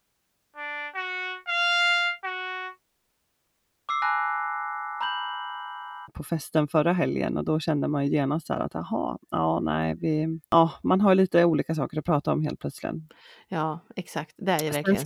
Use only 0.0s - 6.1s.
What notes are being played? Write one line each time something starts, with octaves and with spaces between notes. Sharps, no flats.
D4
F#4
F5
F#4
D6 E6 C7
G#5 A5 B5 F#6 A#6
A#5 B5 G6 F#7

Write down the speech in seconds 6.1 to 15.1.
på festen förra helgen och då kände man ju genast så att jaha, ja nej, vi, ja, man har lite olika saker att prata om helt plötsligt. Ja, exakt. Det är ju Sen verkligen